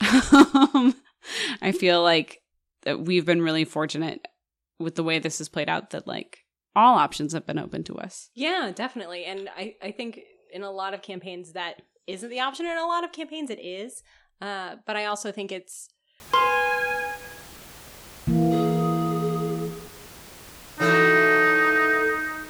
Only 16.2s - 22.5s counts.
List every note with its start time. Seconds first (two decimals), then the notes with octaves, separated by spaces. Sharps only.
16.34 B4 G#5 C6
18.27 E3 A#3
18.51 G#4
20.80 E3 F#3 A3 D#4